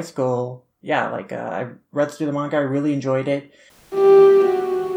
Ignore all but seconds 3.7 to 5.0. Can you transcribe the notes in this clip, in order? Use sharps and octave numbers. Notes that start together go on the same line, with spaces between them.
G4
F#4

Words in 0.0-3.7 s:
school. Yeah, like, uh, I read through the manga. I really enjoyed it.